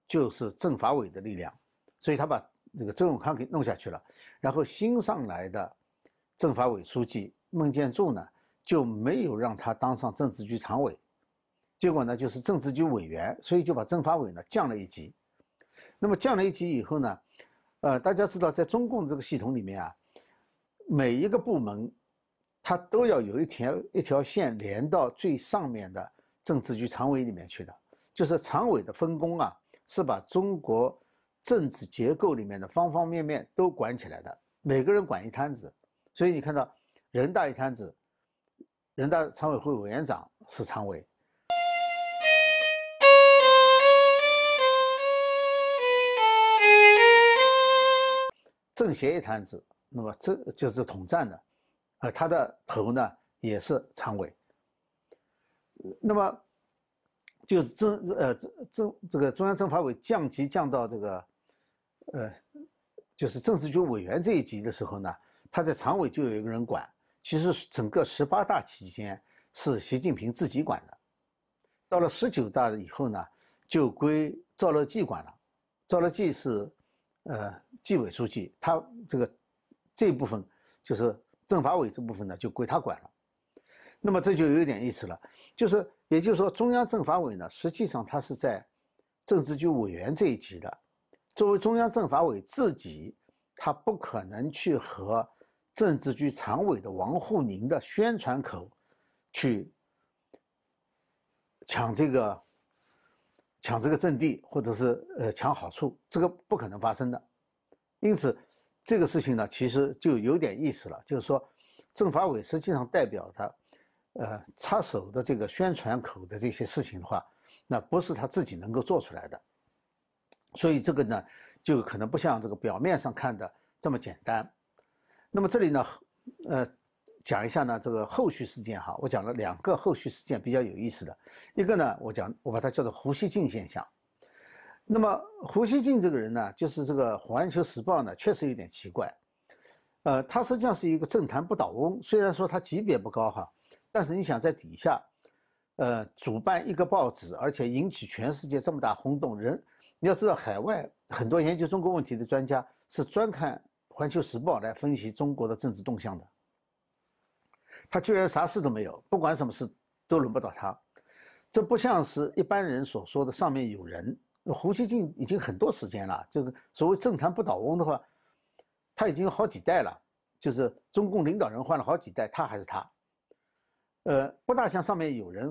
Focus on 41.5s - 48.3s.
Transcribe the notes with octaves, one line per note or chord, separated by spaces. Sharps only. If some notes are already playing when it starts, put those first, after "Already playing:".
Already playing: F5
D#5
C#5
C5
C#5
D5
C5
C#5
B4
A4
G#4
A#4
C5